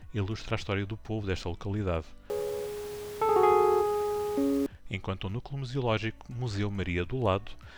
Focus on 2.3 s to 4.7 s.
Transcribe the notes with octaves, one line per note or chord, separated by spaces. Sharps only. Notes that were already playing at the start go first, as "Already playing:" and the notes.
Already playing: G#4 B4 C#5
A4
G#4
F#4
G#4
C#4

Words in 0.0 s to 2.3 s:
ilustra a história do povo desta localidade,